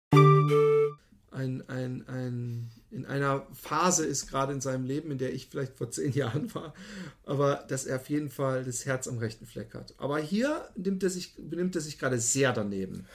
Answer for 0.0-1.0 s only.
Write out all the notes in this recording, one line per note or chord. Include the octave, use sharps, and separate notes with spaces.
D3 G4 D6
A4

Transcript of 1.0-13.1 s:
ein, ein, ein, in einer Phase ist, gerade in seinem Leben, in der ich vielleicht vor zehn Jahren war, aber dass er auf jeden Fall das Herz am rechten Fleck hat. Aber hier nimmt er sich, benimmt er sich gerade sehr daneben.